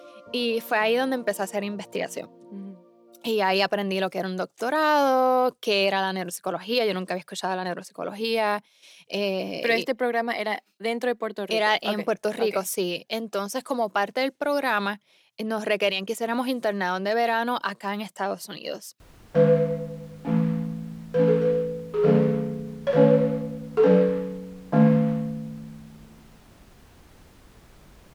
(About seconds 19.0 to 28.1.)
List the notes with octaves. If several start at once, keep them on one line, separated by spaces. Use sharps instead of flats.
D#3 G#3 C#4 B4
E3 A3 C#4
E3 A3 C#4 B4
A4
B4
G#4
D#3 F#3 A3 C#4 A4
C#5
D#3 A3 C#4 B4
A4
F#3 C#4 B4
D#3 A3 C#4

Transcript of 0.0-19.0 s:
Y fue ahí donde empecé a hacer investigación. Y ahí aprendí lo que era un doctorado, qué era la neuropsicología. Yo nunca había escuchado la neuropsicología. Eh, Pero este programa era dentro de Puerto Rico. Era en Puerto Rico, sí. Entonces, como parte del programa, eh, nos requerían que hiciéramos internados de verano acá en Estados Unidos.